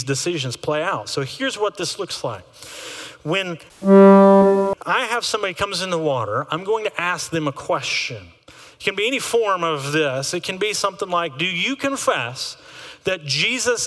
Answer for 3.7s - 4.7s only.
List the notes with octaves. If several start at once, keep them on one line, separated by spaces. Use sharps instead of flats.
G3